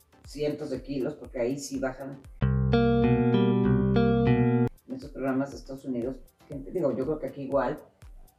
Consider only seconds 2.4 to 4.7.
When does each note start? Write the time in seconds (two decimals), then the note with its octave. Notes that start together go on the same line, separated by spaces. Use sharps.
2.42 C2
2.73 A#3
3.04 B2
3.34 G3
3.65 C2
3.96 A#3
4.27 B2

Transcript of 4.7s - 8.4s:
en estos programas de Estados Unidos, gente, digo, yo creo que aquí igual,